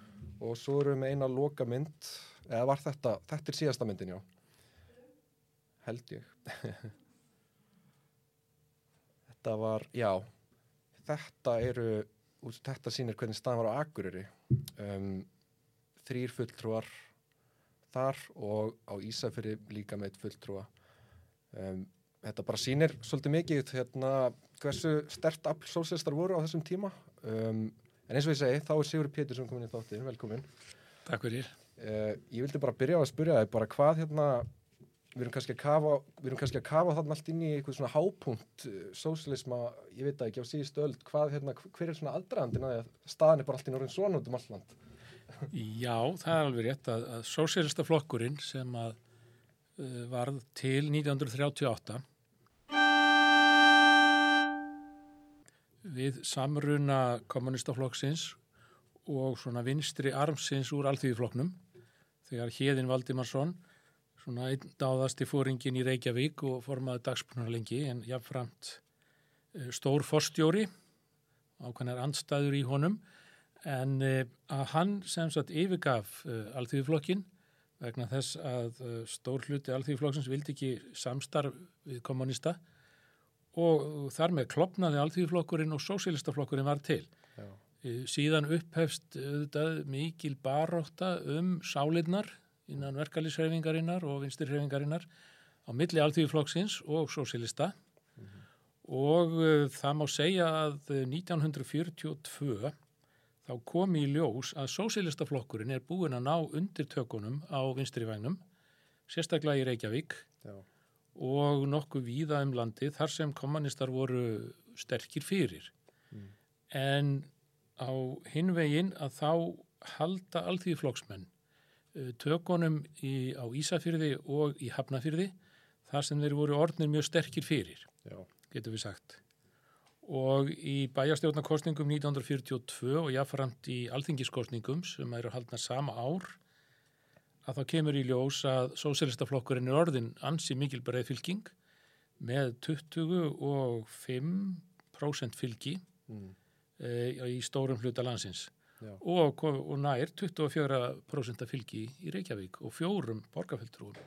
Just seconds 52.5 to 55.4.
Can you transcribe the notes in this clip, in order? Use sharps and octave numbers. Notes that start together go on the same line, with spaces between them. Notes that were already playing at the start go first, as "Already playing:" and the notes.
D4 G5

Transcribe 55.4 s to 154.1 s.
við samruna kommunistaflokksins og svona vinstri armsins úr alþýðiflokknum þegar Hjeðin Valdimarsson svona einn dáðasti fóringin í Reykjavík og formaði dagspunnar lengi en jáfnframt eh, stór forstjóri ákveðnar andstæður í honum en eh, að hann sem sagt yfirgaf eh, alþýðiflokkin vegna þess að stór hluti alþýðiflokksins vildi ekki samstarf við kommunista og þar með klopnaði alþýðiflokkurinn og sósílistaflokkurinn var til. Já. Síðan upphefst auðvitað mikil baróta um sálinnar innan verkalýsreifingarinnar og vinstirreifingarinnar á milli alþýðuflokksins og sósilista mm -hmm. og uh, það má segja að 1942 þá kom í ljós að sósilistaflokkurinn er búin að ná undir tökunum á vinstrivægnum, sérstaklega í Reykjavík Já. og nokkuð víða um landi þar sem kommunistar voru sterkir fyrir. Mm. En á hinvegin að þá halda alþýðuflokksmenn Eh, tökunum í, á Ísafyrði og í Hafnafyrði þar sem þeir voru orðnir mjög sterkir fyrir, Já. getur við sagt. Og í bæjarstjórnarkostningum 1942 og jáfnframt í alþingiskostningum sem eru haldna sama ár að þá kemur í ljós að sósélistaflokkurinn er orðin ansi mikil breið fylking með 25% fylgi mm. E, í stórum hluta landsins og, og nær 24% fylgi í Reykjavík og fjórum borgarfjöldrúum.